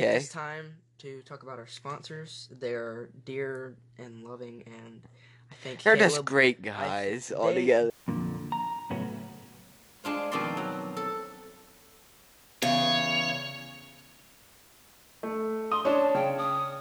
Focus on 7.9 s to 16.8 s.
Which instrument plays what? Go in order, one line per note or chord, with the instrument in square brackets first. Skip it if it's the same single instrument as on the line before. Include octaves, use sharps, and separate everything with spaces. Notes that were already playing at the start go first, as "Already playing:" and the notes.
[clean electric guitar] F2 A#2 D3
A#5
A2 C#3 F#3 A3 B3 C#4
[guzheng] G#3 D4 F4 C5
B2 D#3 F3 C4 D5 C6
F#3
A4
[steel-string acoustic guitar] E2 C#3 [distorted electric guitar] C#5
[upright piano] A3
[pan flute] C6 [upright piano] D#6
[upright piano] C#4 D4 [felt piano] C#5 [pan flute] A5
[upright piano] C#3 [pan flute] G5
[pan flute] D#6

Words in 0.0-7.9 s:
take K. this time to talk about our sponsors. They're dear and loving, and I think They're Caleb, just great I- guys they, all together.